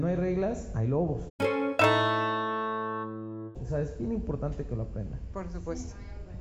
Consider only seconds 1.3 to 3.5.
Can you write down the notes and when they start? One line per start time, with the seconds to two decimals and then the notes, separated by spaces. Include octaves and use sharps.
1.40 C#4 A4 C5
1.79 A2 A3 D#4 E5